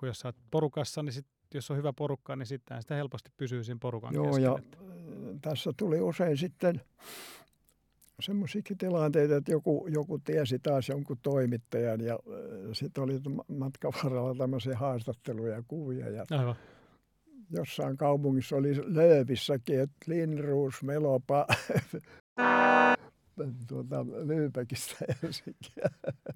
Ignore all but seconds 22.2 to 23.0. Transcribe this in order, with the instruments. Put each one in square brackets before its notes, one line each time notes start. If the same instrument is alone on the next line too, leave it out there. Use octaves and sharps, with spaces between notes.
[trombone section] D#2 D#3 G3 [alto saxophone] B3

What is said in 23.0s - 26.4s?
tuota, Lyypäkistä Helsinkiä.